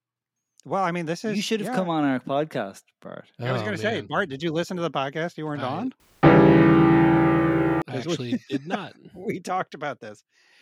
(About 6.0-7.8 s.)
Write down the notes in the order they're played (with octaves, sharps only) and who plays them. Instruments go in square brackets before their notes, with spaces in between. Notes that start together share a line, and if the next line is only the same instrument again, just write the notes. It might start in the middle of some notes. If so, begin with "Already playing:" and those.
[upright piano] D#2 C#3 E3 G3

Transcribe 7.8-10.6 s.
I 'Cause we- actually did not. we talked about this.